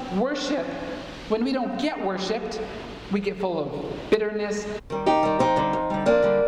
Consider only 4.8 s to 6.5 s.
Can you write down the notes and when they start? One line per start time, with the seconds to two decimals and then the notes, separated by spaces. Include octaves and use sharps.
4.90 D#3 G3
5.06 D#2 D#4 G4
5.23 D#3 G3
5.39 F2 C4 D#4
5.56 D3 G3
5.73 F2
5.90 D3 G3
6.06 F2 A#3 D4
6.23 D3 G3